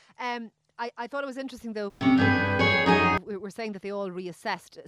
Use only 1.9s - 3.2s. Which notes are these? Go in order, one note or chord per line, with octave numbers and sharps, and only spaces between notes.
C3 C#4
G2 G#4 B4 G5
G#4 C#5
F#2 D#4 G#4 G#5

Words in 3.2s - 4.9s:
We were saying that they all reassessed.